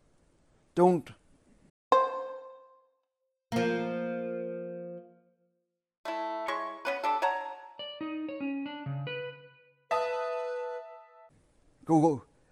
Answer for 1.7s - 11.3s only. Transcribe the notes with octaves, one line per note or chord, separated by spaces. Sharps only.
C5
F3 A#3
A3 E4
G#3 E4 C#5 C#6
B3 C#4 B4
G3 D4 A4
C#5 F#5 A5 A#5
D5
D#4
C#5
C#4
D4
C#3
B4
B4 E5 A5 D#6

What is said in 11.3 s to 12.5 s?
go